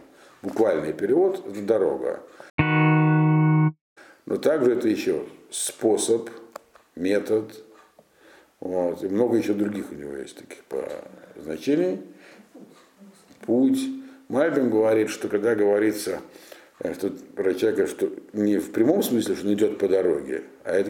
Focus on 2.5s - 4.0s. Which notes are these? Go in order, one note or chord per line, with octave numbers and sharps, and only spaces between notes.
D#3 F#4 B4